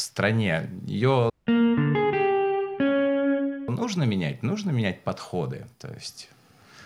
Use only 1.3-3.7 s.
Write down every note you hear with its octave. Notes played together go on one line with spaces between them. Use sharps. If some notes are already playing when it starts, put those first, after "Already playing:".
A#3
D3
G#4
G4
C#4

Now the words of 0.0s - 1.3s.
стране, ее